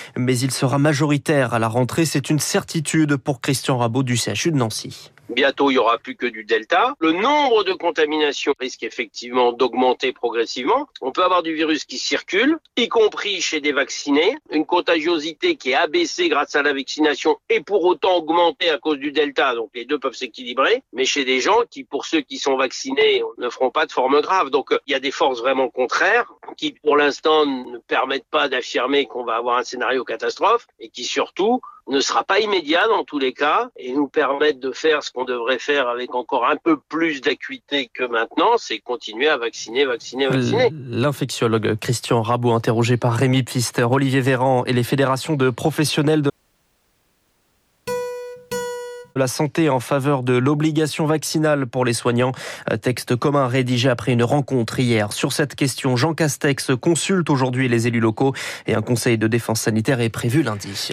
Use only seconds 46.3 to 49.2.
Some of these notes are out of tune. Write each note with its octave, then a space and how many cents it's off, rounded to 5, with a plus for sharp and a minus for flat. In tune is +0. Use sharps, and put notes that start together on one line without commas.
B4 -10
B4 -25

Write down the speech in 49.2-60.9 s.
la santé en faveur de l'obligation vaccinale pour les soignants. Texte commun rédigé après une rencontre hier. Sur cette question, Jean Castex consulte aujourd'hui les élus locaux et un conseil de défense sanitaire est prévu lundi.